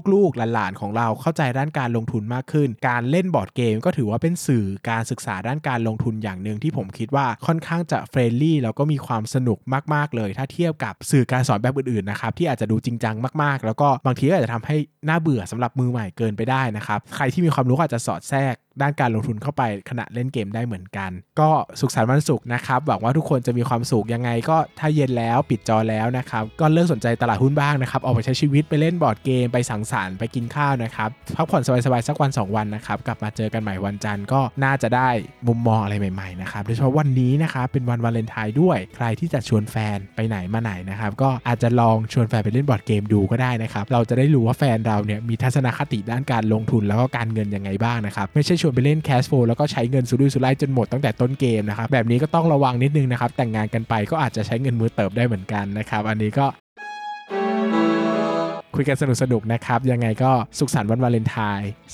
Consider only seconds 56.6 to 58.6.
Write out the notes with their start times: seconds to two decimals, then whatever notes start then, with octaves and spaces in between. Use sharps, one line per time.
56.80 G#5
57.29 G3 A3 G4 C#5
57.72 E3 E4
58.12 G#4 D5